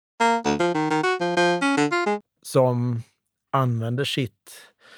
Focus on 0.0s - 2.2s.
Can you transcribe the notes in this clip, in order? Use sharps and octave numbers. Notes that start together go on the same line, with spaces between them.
A#3
D2
F3
D#3
D#3
F#4
F3
F3
C#4
D3
F4
G#3